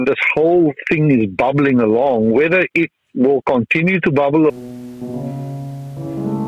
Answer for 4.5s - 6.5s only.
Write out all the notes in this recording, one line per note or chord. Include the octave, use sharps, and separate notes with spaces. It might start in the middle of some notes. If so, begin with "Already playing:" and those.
Already playing: B2
B2
C#3
C#3 E3
G#3
A3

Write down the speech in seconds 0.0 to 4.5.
this whole thing is bubbling along. Whether it will continue to bubble